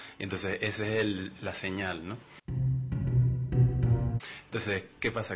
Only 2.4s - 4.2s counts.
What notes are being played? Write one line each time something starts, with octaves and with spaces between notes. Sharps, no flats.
C3
C#3
B2
B2
A#2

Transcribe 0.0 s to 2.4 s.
Y entonces esa es el, la señal, ¿no?